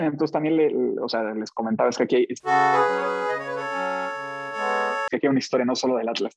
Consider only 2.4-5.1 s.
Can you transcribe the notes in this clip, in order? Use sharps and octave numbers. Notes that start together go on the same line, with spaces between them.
C#3 F#4 A4
G#4 B4
F#3 C#4
C#5
G#4 B4
C#3 D#5
C#5
B4
A4 C#5
F#3 C#4
C#3
G#3 B3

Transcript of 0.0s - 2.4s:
Entonces también le, o sea, les comentaba, es que, aquí hay, es